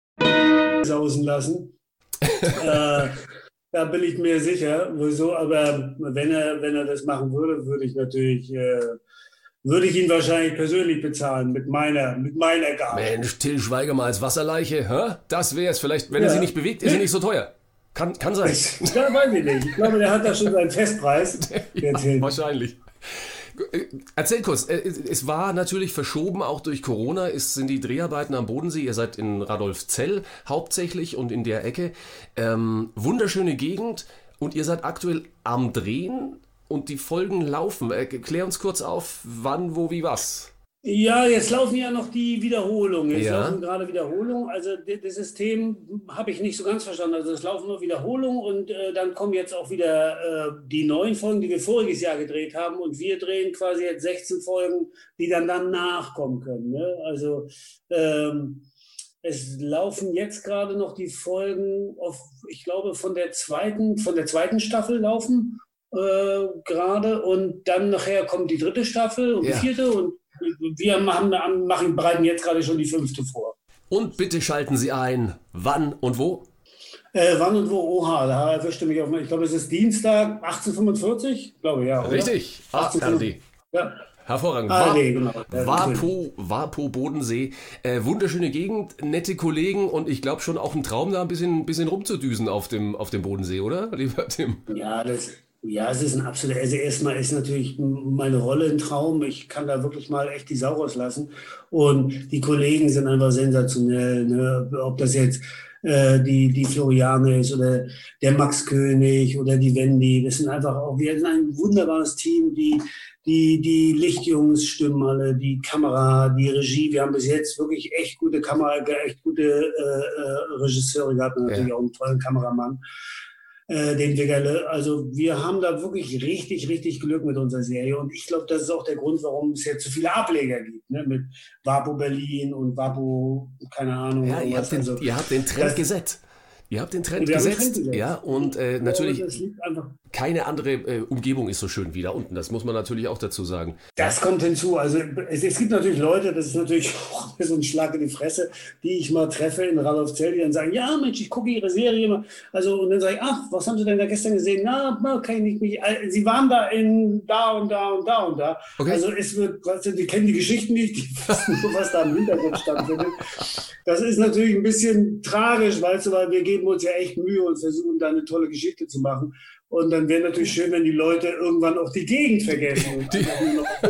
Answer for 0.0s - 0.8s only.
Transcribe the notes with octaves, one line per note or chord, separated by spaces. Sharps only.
D#4 B4 D#5